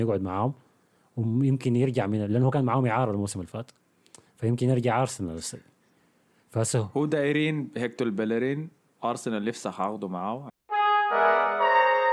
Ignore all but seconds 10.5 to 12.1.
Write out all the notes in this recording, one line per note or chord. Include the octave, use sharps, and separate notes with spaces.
G#4
G#3 B3 A#4 D5 E5 F#5
G#4 C5 C#5 A#5